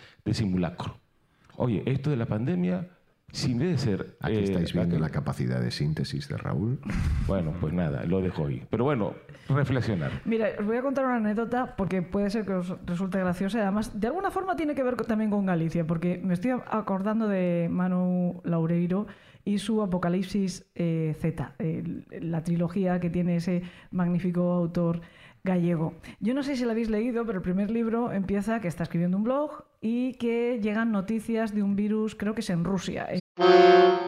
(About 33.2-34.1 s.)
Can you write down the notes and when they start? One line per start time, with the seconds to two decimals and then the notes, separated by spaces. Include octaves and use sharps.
33.40 F3 F#3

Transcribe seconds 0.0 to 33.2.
de simulacro. Oye, esto de la pandemia, si en vez de ser... Aquí eh, estáis viendo aquel- la capacidad de síntesis de Raúl. Bueno, pues nada, lo dejo ahí. Pero bueno, reflexionar. Mira, os voy a contar una anécdota porque puede ser que os resulte graciosa y además de alguna forma tiene que ver con- también con Galicia, porque me estoy acordando de Manu Laureiro y su Apocalipsis eh, Z, la trilogía que tiene ese magnífico autor gallego. Yo no sé si lo habéis leído, pero el primer libro empieza que está escribiendo un blog y que llegan noticias de un virus, creo que es en Rusia, en